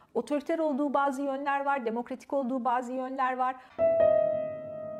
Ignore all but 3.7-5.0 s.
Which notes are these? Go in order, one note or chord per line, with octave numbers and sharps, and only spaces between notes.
E5
D#5